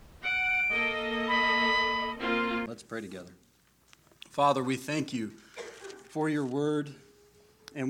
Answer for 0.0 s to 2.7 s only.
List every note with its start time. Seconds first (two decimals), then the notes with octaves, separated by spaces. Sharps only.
0.25 F#5 D7
0.70 A#3 A4 D#5
1.28 B5
2.19 A#3 C4 F4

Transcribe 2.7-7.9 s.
Let's pray together. Father, we thank you for your word. And